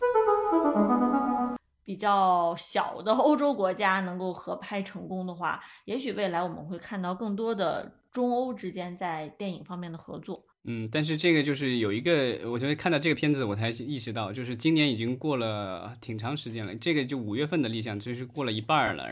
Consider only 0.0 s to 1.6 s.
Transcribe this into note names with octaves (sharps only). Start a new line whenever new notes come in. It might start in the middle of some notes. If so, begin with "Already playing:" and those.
B4
A4
G#4
E4
D4
G#3
B3
B3
C#4
B3
B3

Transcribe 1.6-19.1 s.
比较小的欧洲国家能够合拍成功的话，也许未来我们会看到更多的中欧之间在电影方面的合作。嗯，但是这个就是有一个，我觉得看到这个片子我才意识到，就是今年已经过了挺长时间了，这个就五月份的立项，就是过了一半了。